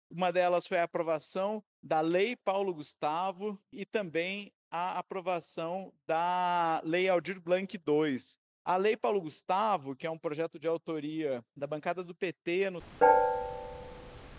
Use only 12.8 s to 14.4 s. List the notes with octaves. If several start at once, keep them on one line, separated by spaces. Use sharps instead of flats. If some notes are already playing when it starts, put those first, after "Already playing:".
B4 C5 D5 G5 A5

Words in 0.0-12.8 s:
Uma delas foi a aprovação da Lei Paulo Gustavo e também a aprovação da Lei Aldir Blanc II. A Lei Paulo Gustavo, que é um projeto de autoria da bancada do PT no